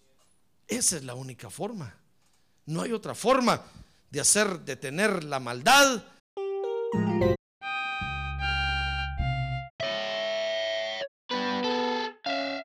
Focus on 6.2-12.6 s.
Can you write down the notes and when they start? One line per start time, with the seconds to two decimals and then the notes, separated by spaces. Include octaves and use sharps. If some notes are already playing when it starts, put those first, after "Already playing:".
6.37 G4
6.64 A#4
6.92 A2 F3 G#3 A#5
7.07 F4 G4
7.20 A1 G2 B2 F#4 C5 B6
7.63 G5 D#6
8.01 C#2 C#3
8.40 G5 F6
9.19 B1 C3 F5
9.80 C#5 E5
11.31 G3 B3 B4
11.64 G#4 A4
12.26 C#4 E5 F5